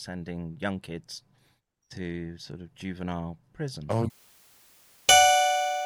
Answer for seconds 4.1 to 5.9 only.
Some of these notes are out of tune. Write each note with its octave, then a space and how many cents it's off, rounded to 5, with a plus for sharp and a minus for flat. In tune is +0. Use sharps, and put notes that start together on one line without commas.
D5 +0 F#5 +0